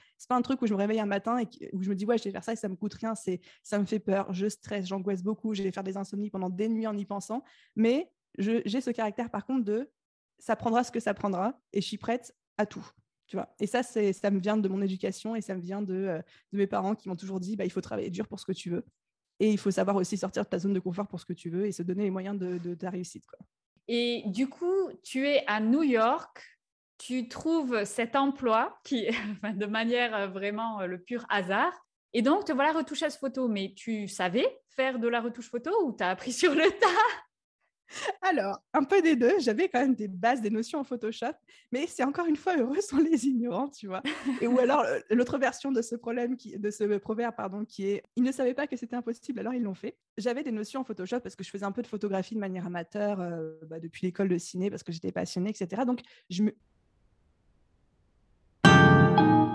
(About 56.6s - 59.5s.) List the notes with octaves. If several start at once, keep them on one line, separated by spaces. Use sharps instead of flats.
E2 G2 C#3 F3 G#3 G4 A4
A#2 D#4 G#5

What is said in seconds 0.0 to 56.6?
C'est pas un truc où je me réveille un matin et où je me dis ouais, je vais faire ça et ça me coûte rien. C'est, ça me fait peur, je stresse, j'angoisse beaucoup, je vais faire des insomnies pendant des nuits en y pensant. Mais j'ai ce caractère par contre de ça prendra ce que ça prendra et je suis prête à tout. Tu vois et ça, ça me vient de mon éducation et ça me vient de, euh, mes parents qui m'ont toujours dit bah, il faut travailler dur pour ce que tu veux. Et il faut savoir aussi sortir de ta zone de confort pour ce que tu veux et se donner les moyens de, ta réussite. Quoi. Et du coup, tu es à New York. tu trouves cet emploi qui, de manière vraiment le pur hasard, et donc te voilà retoucheuse photo. Mais tu savais faire de la retouche photo ou tu as appris sur le tas? Alors, un peu des deux. J'avais quand même des bases, des notions en Photoshop, mais c'est encore une fois heureux sont les ignorants, tu vois. Et ou alors euh, l'autre version de ce problème, qui, de ce proverbe, pardon, qui est ils ne savaient pas que c'était impossible, alors ils l'ont fait. J'avais des notions en Photoshop parce que je faisais un peu de photographie de manière amateur euh, bah, depuis l'école de ciné parce que j'étais passionnée, etc. Donc je,